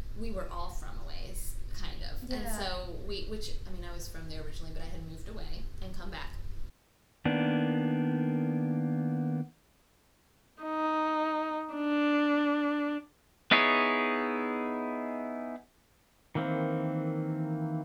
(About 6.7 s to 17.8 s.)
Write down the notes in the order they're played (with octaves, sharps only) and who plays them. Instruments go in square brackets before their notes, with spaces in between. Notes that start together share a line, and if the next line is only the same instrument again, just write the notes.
[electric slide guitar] D#3 A#3 B3 D4
[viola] D#4
D4
[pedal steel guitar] B3 D#4 E4 G#4 C#5
D#3 E3 A#3 C4